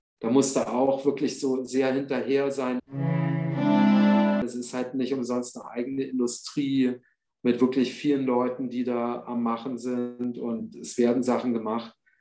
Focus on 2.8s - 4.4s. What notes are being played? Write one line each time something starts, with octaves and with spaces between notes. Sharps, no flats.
C#3 E3
G#3 C4 D4 E4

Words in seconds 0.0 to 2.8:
Da muss da auch wirklich so sehr hinterher sein.